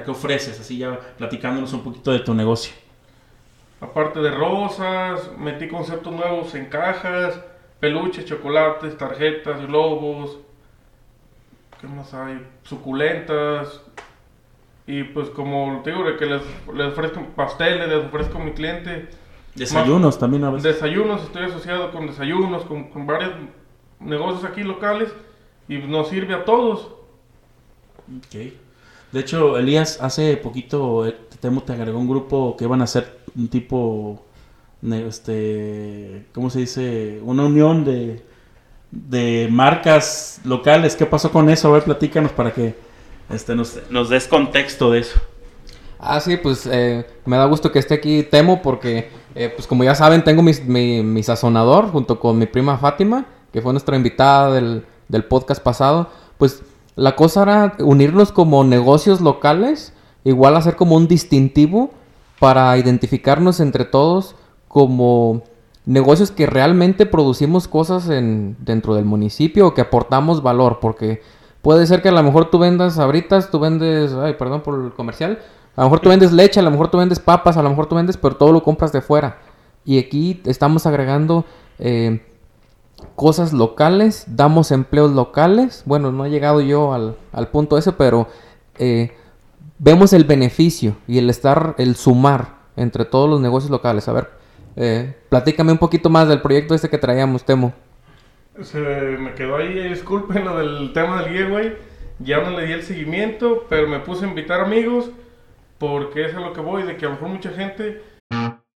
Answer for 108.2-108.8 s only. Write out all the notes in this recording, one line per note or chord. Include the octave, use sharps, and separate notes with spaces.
A#2